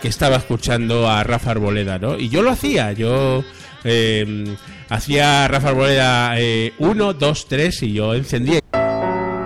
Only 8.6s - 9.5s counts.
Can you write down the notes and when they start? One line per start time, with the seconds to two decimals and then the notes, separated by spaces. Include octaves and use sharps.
8.74 A1 E5
9.02 F#3